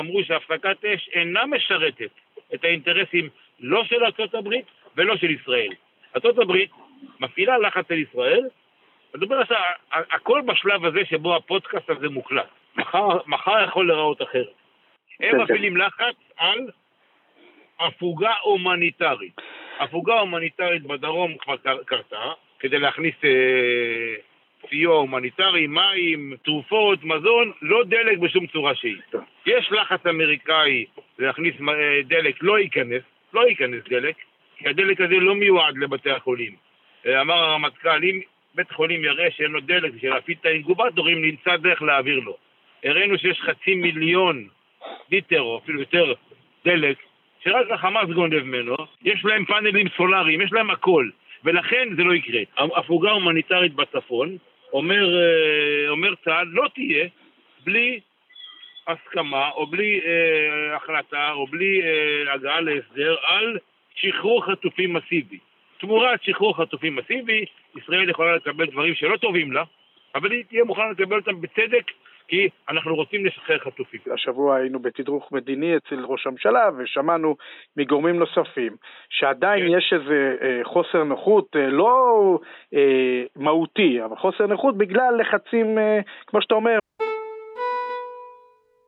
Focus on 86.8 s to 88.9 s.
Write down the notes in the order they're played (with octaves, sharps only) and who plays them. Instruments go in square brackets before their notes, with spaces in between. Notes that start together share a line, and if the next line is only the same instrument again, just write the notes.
[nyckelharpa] A4
B4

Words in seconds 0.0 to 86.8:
אמרו שהפסקת אש אינה משרתת את האינטרסים לא של ארה"ב ולא של ישראל. ארה"ב מפעילה לחץ על ישראל, מדבר עכשיו, הכל בשלב הזה שבו הפודקאסט הזה מוקלט. מחר, מחר יכול להיראות אחרת. הם מפעילים לחץ על הפוגה הומניטרית. הפוגה הומניטרית בדרום כבר קרתה, כדי להכניס אה, סיוע הומניטרי, מים, תרופות, מזון, לא דלק בשום צורה שהיא. יש לחץ אמריקאי להכניס אה, דלק, לא ייכנס, לא ייכנס דלק, כי הדלק הזה לא מיועד לבתי החולים. אה, אמר הרמטכ"ל, אם בית חולים יראה שאין לו דלק בשביל להפעיל את האינקובטורים, נמצא דרך להעביר לו. הראינו שיש חצי מיליון ליטר, או אפילו יותר, דלק, שרק החמאס גונב ממנו, יש להם פאנלים סולאריים, יש להם הכל. ולכן זה לא יקרה. הפוגה הומניטרית בצפון, אומר, אה, אומר צה"ל, לא תהיה בלי הסכמה או בלי אה, החלטה או בלי אה, הגעה להסדר על שחרור חטופים מסיבי. תמורת שחרור חטופים מסיבי, ישראל יכולה לקבל דברים שלא טובים לה, אבל היא תהיה מוכנה לקבל אותם בצדק כי אנחנו רוצים לשחרר חטופים. השבוע היינו בתדרוך מדיני אצל ראש הממשלה ושמענו מגורמים נוספים שעדיין כן. יש איזה אה, חוסר נוחות, אה, לא אה, מהותי, אבל חוסר נוחות בגלל לחצים, אה, כמו שאתה אומר,